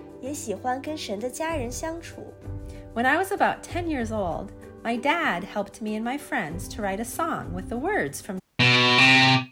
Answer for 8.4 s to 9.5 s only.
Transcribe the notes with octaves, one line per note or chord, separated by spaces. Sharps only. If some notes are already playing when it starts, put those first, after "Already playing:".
B2
C3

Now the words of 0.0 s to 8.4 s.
也喜欢跟神的家人相处。When I was about 10 years old, my dad helped me and my friends to write a song with the words from